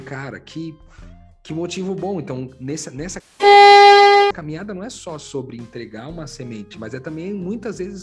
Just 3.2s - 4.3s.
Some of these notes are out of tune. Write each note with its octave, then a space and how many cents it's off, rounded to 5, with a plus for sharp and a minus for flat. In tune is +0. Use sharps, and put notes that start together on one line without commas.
G#4 -45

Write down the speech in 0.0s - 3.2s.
cara, que que motivo bom. Então, nessa, nessa